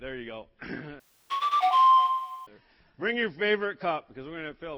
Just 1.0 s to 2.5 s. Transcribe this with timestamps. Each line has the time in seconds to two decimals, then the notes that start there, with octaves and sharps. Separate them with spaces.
1.31 C#6
1.41 D6
1.51 D6
1.62 F#5
1.72 C6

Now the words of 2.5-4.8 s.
Bring your favorite cup because we're going to fill.